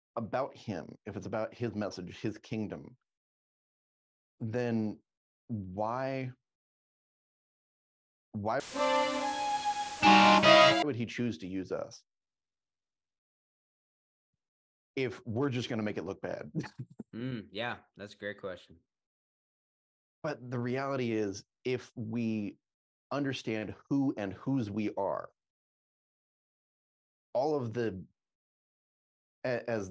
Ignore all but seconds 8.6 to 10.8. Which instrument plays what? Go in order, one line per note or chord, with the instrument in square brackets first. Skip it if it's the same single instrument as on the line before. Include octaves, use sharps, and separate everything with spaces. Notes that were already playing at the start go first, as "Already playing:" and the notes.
[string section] C4 D4 D5
G#5
[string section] G3 D#4 F#4 [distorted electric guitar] D4 F4 [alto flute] G#5
[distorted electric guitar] C#4 G#4 [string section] E4 F5 [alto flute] D#5